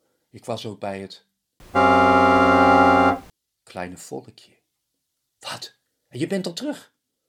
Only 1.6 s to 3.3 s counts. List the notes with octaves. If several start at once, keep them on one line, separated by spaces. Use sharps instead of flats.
F#2 C4 C#4 G4 F5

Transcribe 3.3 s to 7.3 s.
kleine volkje. Wat? En je bent al terug?